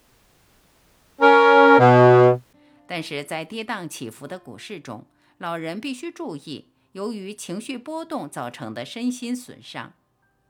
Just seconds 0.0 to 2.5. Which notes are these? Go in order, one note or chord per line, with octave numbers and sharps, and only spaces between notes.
C#4 A#4
B2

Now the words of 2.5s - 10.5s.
但是在跌宕起伏的股市中，老人必须注意，由于情绪波动造成的身心损伤。